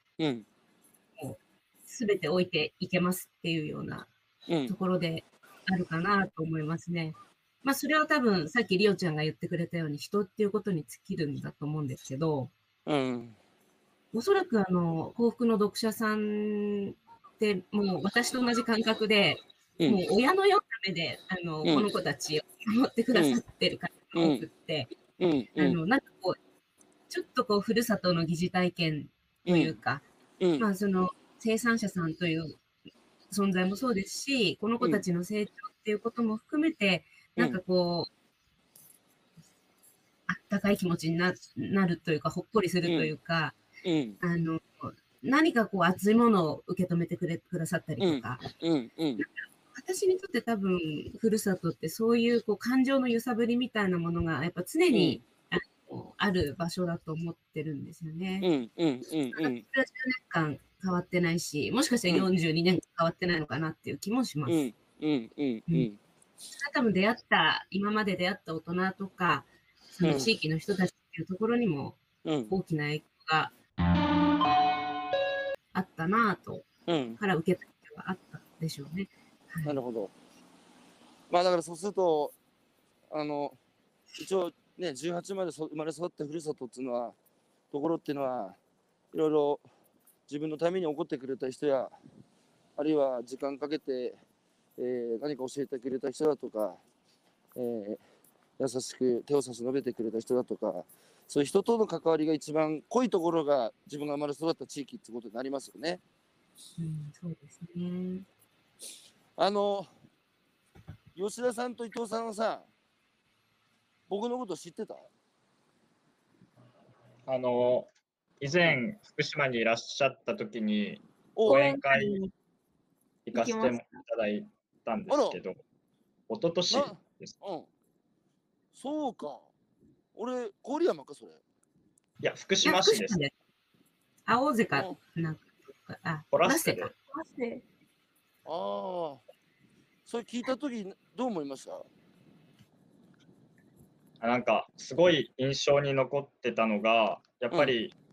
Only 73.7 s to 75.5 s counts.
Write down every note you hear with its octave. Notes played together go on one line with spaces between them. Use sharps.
F2
D4 D#4
F#5 C6
C#5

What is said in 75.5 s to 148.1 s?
あったなぁと、うん。から受けた影響があったでしょうね。はいなるほど。まあだからそうすると、あの、一応ね、18までそ生まれ育ったふるさとっていうのは、ところっていうのは、いろいろ自分のために起こってくれた人や、あるいは時間かけて、えー何か教えてくれた人だとか、えー優しく手を差し伸べてくれた人だとか、そういう人との関わりが一番濃いところが自分が生まれ育った地域ってことになりますよね。うん、そうですね。あの、吉田さんと伊藤さんはさ、僕のこと知ってた？あの、以前、福島にいらっしゃった時に、お講演会行かせてもいただいたんですけど、一昨年なです。うん。そうか。俺、郡山か、それ。いや、福島市です。で。青瀬か、なんか、あ、ホラッセでか。ああ。それ聞いたとき、どう思いました？あなんか、すごい印象に残ってたのが、やっぱり、